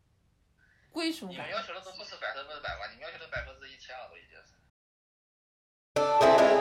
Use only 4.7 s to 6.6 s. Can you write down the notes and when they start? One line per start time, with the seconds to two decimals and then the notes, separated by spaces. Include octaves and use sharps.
5.96 D4 A4
6.21 C4 E4 G#4 A4
6.38 G#3 C4 E4 F4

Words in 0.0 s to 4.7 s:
归属感你们要求的都不是百分之百吧？你们要求的百分之一千了，都已经是。